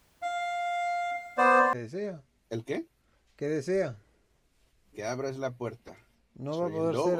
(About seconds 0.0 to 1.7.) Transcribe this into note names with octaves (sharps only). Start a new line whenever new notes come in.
F5
B3 C5 D5